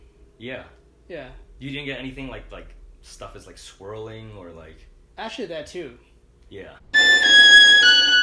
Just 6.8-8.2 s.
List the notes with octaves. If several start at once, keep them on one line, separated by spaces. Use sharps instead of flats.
A6
G#6
F#6